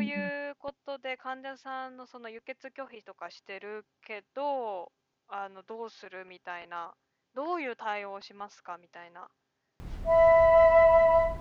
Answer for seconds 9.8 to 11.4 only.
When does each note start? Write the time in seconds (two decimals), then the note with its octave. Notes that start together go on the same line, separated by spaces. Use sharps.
10.06 E5 B5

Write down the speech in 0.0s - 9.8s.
いうことで患者さんのその輸血拒否とかしてるけど、あの、どうするみたいな、どういう対応をしますかみたいな